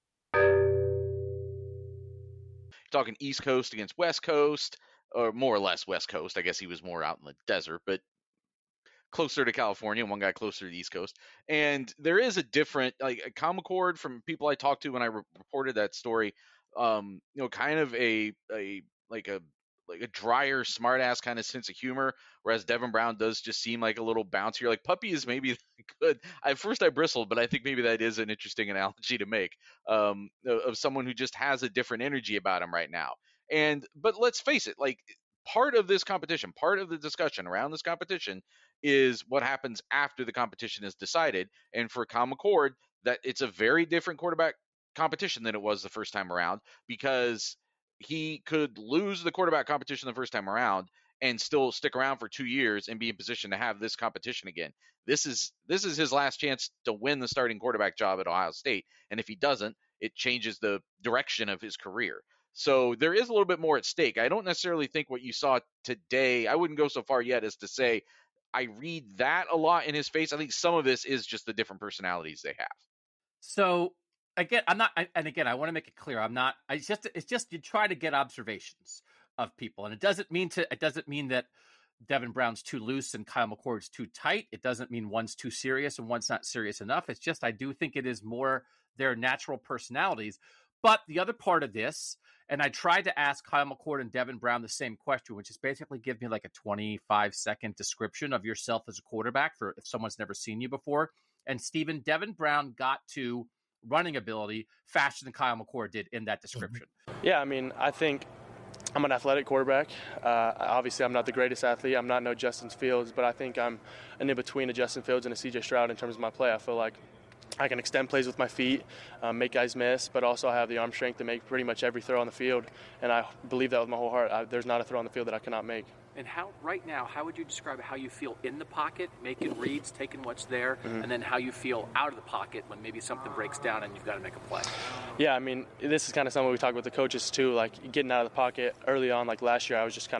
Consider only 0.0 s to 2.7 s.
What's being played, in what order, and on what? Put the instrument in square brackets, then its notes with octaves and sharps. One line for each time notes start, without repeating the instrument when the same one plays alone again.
[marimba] F#2 B2 G4 B4 D5 G#6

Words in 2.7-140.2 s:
You're talking East Coast against West Coast, or more or less West Coast. I guess he was more out in the desert, but closer to California, one guy closer to the East Coast. And there is a different, like a Kyle McCord from people I talked to when I re- reported that story. Um, you know, kind of a a like a like a drier, smartass kind of sense of humor, whereas Devin Brown does just seem like a little bouncier. Like Puppy is maybe good. At first, I bristled, but I think maybe that is an interesting analogy to make um, of someone who just has a different energy about him right now. And but let's face it, like part of this competition, part of the discussion around this competition is what happens after the competition is decided. And for Kyle McCord, that it's a very different quarterback competition than it was the first time around because he could lose the quarterback competition the first time around and still stick around for two years and be in position to have this competition again. This is this is his last chance to win the starting quarterback job at Ohio State. And if he doesn't, it changes the direction of his career. So there is a little bit more at stake. I don't necessarily think what you saw today, I wouldn't go so far yet as to say I read that a lot in his face. I think some of this is just the different personalities they have. So again, I'm not, and again, I want to make it clear, I'm not. I just, it's just you try to get observations of people, and it doesn't mean to, it doesn't mean that Devin Brown's too loose and Kyle McCord's too tight. It doesn't mean one's too serious and one's not serious enough. It's just I do think it is more their natural personalities. But the other part of this, and I tried to ask Kyle McCord and Devin Brown the same question, which is basically give me like a 25 second description of yourself as a quarterback for if someone's never seen you before. And Stephen Devin Brown got to running ability faster than Kyle McCord did in that mm-hmm. description. Yeah, I mean, I think I'm an athletic quarterback. Uh, obviously, I'm not the greatest athlete. I'm not no Justin Fields, but I think I'm an in between a Justin Fields and a CJ Stroud in terms of my play. I feel like I can extend plays with my feet, um, make guys miss, but also I have the arm strength to make pretty much every throw on the field. And I believe that with my whole heart. I, there's not a throw on the field that I cannot make. And how, right now, how would you describe how you feel in the pocket, making reads, taking what's there, mm-hmm. and then how you feel out of the pocket when maybe something breaks down and you've got to make a play? Yeah, I mean, this is kind of something we talk with the coaches too. Like getting out of the pocket early on, like last year, I was just kind